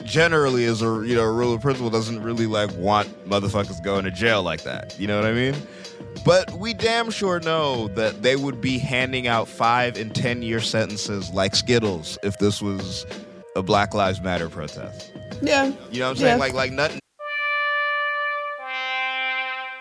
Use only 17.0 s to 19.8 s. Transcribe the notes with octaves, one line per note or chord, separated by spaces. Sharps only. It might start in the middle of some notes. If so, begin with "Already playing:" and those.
D5
C4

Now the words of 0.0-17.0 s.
generally as a you know a rule of principle doesn't really like want motherfuckers going to jail like that. You know what I mean? But we damn sure know that they would be handing out five and ten year sentences like Skittles if this was a Black Lives Matter protest. yeah. You know what I'm saying? Yeah. Like like none,